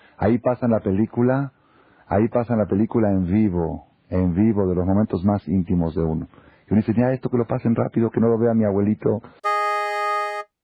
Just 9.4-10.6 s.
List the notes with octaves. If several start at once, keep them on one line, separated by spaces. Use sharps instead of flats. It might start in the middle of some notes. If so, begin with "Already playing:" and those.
G#4 D#5